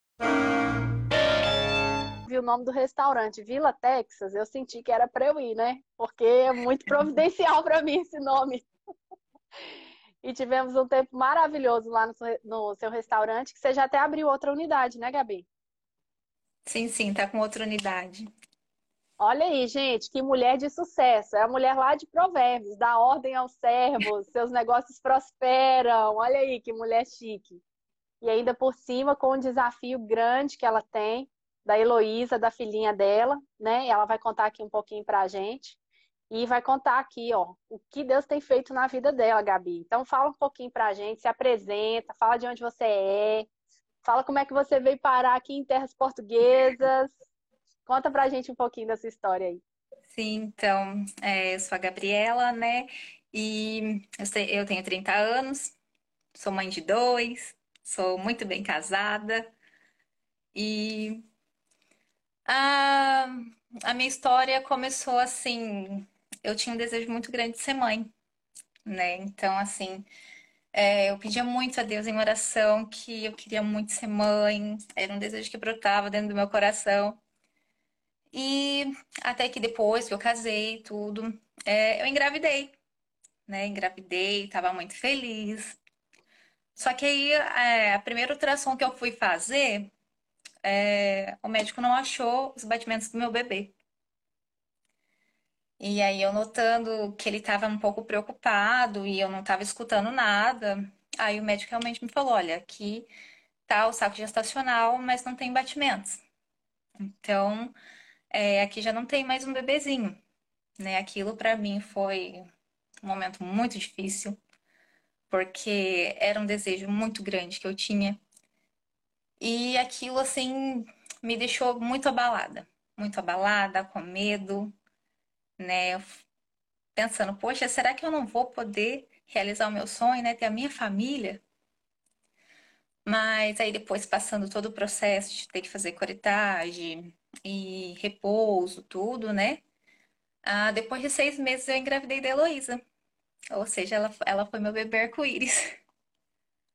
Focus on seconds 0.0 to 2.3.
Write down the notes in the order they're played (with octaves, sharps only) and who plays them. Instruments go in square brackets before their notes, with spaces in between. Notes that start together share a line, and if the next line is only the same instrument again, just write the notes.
[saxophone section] A2 A#3 [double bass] C#4 D#4
[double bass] A#1
[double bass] G#1 [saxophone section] F3 C#4 [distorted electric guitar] A3 D4 [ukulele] D5 D#5
[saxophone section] C#3 [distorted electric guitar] A5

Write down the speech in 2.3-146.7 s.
vi o nome do restaurante, Vila Texas, eu senti que era para eu ir, né? Porque é muito providencial para mim esse nome. e tivemos um tempo maravilhoso lá no, no, seu restaurante, que você já até abriu outra unidade, né, Gabi? Sim, sim, tá com outra unidade. Olha aí, gente, que mulher de sucesso. É a mulher lá de Provérbios, dá ordem aos servos, seus negócios prosperam. Olha aí, que mulher chique. E ainda por cima, com um desafio grande que ela tem, da Heloísa, da filhinha dela, né? Ela vai contar aqui um pouquinho pra gente. e vai contar aqui, ó, o que Deus tem feito na vida dela, Gabi. Então fala um pouquinho pra gente, se apresenta, fala de onde você é, fala como é que você veio parar aqui em terras portuguesas. Conta pra gente um pouquinho dessa história aí. Sim, então, é, eu sou a Gabriela, né? E eu tenho 30 anos, sou mãe de dois, sou muito bem casada. E a, a minha história começou assim, eu tinha um desejo muito grande de ser mãe, né? Então, assim, é, eu pedia muito a Deus em oração que eu queria muito ser mãe, era um desejo que brotava dentro do meu coração. E até que depois que eu casei, tudo, é, eu engravidei, né? Engravidei, tava muito feliz. Só que aí, é, a primeira ultrassom que eu fui fazer, é, o médico não achou os batimentos do meu bebê. E aí eu notando que ele estava um pouco preocupado e eu não estava escutando nada. Aí o médico realmente me falou: olha, aqui tá o saco gestacional, mas não tem batimentos. Então, é, aqui já não tem mais um bebezinho. Né? Aquilo para mim foi um momento muito difícil, porque era um desejo muito grande que eu tinha. E aquilo, assim, me deixou muito abalada. Muito abalada, com medo, né? Pensando, poxa, será que eu não vou poder realizar o meu sonho, né? Ter a minha família? Mas aí depois, passando todo o processo de ter que fazer coretagem e repouso, tudo, né? Ah, depois de seis meses eu engravidei da Heloísa. Ou seja, ela, ela foi meu bebê arco-íris.